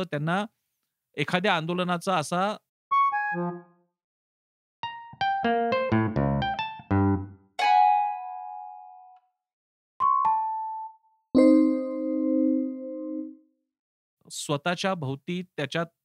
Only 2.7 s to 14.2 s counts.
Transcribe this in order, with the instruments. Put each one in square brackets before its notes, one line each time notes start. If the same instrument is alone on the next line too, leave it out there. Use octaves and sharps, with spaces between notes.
[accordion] C#6
G#5
F3
[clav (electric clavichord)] A#5
G5
A#3
C5
A2
C#2
G5
A5
G2
[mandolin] F#5 G#5 B5
[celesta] C6 C#6
A5
[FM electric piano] C4 D#4 C5